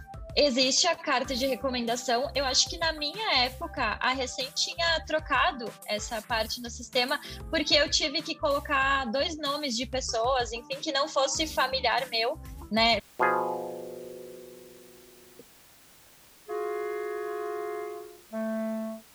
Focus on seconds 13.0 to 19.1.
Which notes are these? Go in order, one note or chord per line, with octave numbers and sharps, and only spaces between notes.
B2 F3 G#4
F4 F#4 G#4
A3